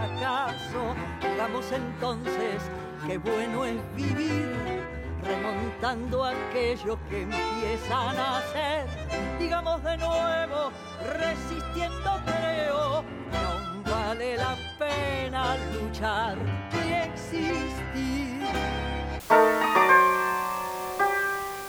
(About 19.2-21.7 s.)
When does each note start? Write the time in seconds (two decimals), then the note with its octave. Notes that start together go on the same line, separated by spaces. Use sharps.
19.30 A3 D#4 A4 A#4
19.61 A#5 D#6
19.75 F#3 D5 A5 D6
19.89 C5
20.99 G4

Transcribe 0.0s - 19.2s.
acaso. Digamos entonces que bueno es vivir remontando aquello que empieza a nacer. Digamos de nuevo, pena luchar y existir.